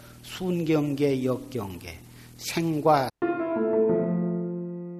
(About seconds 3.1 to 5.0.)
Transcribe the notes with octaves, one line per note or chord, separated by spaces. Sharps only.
F4
E4
A3
A3
F3